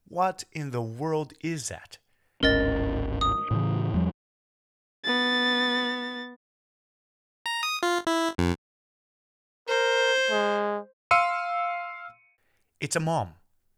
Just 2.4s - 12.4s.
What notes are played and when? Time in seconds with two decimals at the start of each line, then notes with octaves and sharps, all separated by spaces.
2.43 D1 G#1 C#4 A#4 D#5 A6
3.21 D#6
3.51 A2 C#3 E3
3.94 E2 F3 G3
5.04 B3 A6
7.46 A#5
7.63 D#6
7.83 F4
8.07 E4
8.38 F2
9.68 A#4 C5
10.31 G#3
11.11 F5 C6 E6 C#7 D#7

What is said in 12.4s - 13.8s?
It's a mom,